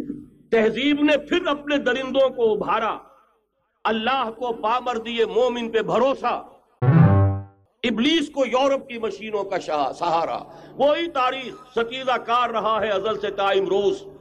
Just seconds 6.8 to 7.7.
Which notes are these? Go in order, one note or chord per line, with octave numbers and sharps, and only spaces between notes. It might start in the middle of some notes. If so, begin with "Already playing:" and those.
B2
C#3
E3
C3
G2